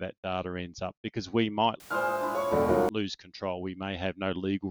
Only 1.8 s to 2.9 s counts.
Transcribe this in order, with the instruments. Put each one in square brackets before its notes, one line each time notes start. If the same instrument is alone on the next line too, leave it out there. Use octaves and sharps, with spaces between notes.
[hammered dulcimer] A#2 E3 G#3 [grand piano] C5 F6
[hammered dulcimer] G#4
D4 E4
[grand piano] C#5 C#6 [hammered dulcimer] F5
[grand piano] E1 B1 [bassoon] D3 [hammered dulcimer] A3 E4 F#4
[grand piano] D#1 D#4 F4 [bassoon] F#2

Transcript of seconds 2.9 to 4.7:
lose control. We may have no legal